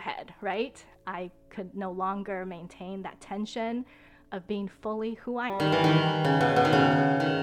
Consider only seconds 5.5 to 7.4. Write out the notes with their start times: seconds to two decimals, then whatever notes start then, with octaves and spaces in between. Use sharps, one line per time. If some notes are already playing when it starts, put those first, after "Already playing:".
Already playing: G3
5.60 D#3
5.72 E3
5.84 D#3
6.24 C#3
6.41 B2
6.56 B2
6.65 D#3
6.73 C#3
7.20 D#3